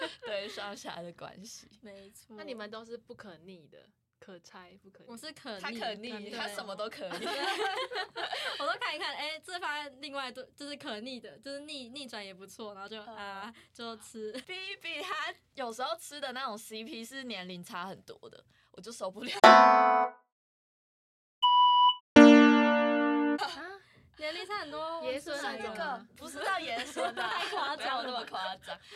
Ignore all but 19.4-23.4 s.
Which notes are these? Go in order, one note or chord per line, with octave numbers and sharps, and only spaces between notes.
A3 B3 C4 B4
B5
A#3 D4